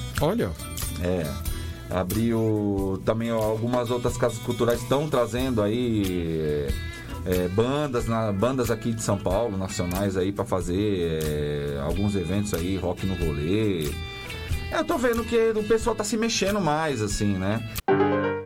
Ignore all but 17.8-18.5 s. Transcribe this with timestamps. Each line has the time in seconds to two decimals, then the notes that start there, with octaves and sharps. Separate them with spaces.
17.88 G2 D3 G4
18.00 G#4
18.12 C5
18.24 A#4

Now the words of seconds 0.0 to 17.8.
Olha. É. Abriu também algumas outras casas culturais estão trazendo aí é, bandas, na, bandas aqui de São Paulo, nacionais aí para fazer é, alguns eventos aí, rock no rolê. Eu tô vendo que o pessoal tá se mexendo mais, assim, né?